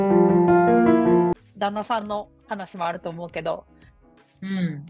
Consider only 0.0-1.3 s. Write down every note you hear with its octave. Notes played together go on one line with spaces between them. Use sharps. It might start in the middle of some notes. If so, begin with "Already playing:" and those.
Already playing: G3
F3
F3
F4
A#3
E4
F3